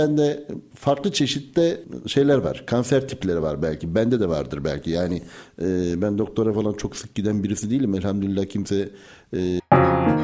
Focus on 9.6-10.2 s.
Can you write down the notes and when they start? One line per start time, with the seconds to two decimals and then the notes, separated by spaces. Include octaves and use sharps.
9.72 F2 C#3 F#3
10.05 D#3 A#3